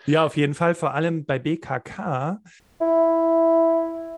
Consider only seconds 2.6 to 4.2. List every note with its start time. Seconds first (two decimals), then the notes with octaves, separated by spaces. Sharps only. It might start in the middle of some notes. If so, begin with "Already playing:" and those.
2.81 E4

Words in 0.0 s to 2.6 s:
Ja, auf jeden Fall. Vor allem bei BKK,